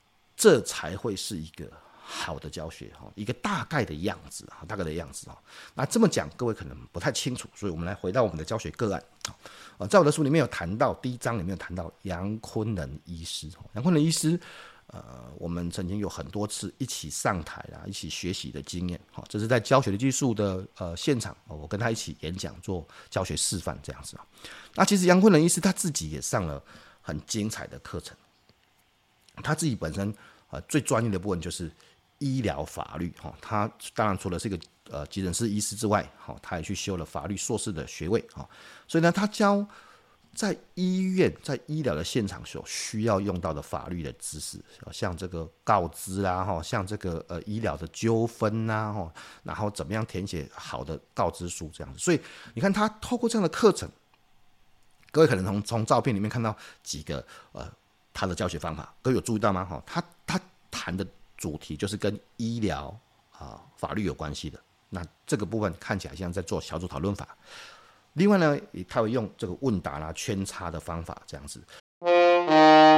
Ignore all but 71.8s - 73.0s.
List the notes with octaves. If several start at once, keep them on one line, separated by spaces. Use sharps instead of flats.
F3
D#3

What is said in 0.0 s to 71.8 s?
这才会是一个好的教学哈，一个大概的样子哈，大概的样子哈。那这么讲，各位可能不太清楚，所以我们来回到我们的教学个案啊，在我的书里面有谈到第一章里面有谈到杨坤仁医师，杨坤仁医师。呃，我们曾经有很多次一起上台啊，一起学习的经验，好，这是在教学的技术的呃现场，我跟他一起演讲做教学示范这样子啊。那其实杨坤仁医师他自己也上了很精彩的课程，他自己本身呃最专业的部分就是医疗法律哈，他当然除了是一个呃急诊室医师之外，好，他也去修了法律硕士的学位哈，所以呢，他教。在医院，在医疗的现场所需要用到的法律的知识，像这个告知啦，哈，像这个呃医疗的纠纷呐，哈，然后怎么样填写好的告知书这样子。所以你看他透过这样的课程，各位可能从从照片里面看到几个呃他的教学方法，各位有注意到吗？哈，他他谈的主题就是跟医疗啊法律有关系的。那这个部分看起来像在做小组讨论法。另外呢，他会用这个问答啦、圈叉的方法这样子，